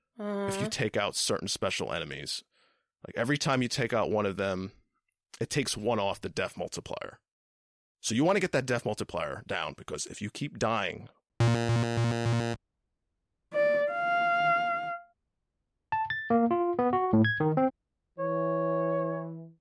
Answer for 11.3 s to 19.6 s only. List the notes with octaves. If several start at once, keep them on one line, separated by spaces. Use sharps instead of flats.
A#2
D5
F5
A5
A6
A#3
F4
B3
F#4
A2
G#6
D#3
C4
E3 C#5